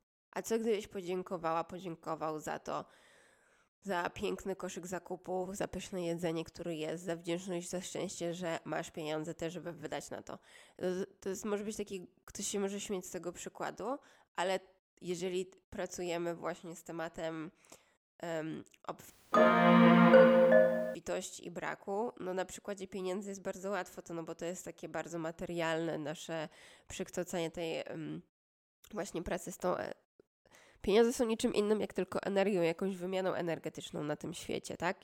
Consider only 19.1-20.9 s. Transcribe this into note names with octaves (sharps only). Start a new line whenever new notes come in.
F3 A#3 D#5 D#6
C5
D#5